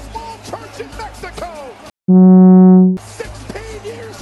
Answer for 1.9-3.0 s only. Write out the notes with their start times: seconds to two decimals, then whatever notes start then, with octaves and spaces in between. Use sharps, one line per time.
2.09 F#3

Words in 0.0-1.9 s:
small church in Mexico.